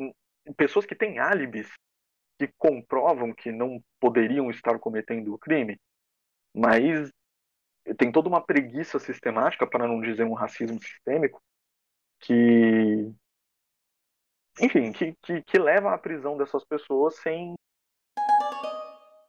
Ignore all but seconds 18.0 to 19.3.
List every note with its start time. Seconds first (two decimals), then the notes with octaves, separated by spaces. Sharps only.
18.17 G#5
18.29 G#5
18.40 D5
18.52 C#5
18.63 D#5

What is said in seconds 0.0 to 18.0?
pessoas que têm álibis que comprovam que não poderiam estar cometendo o crime, mas tem toda uma preguiça sistemática, para não dizer um racismo sistêmico, que enfim, que, que, que leva à prisão dessas pessoas sem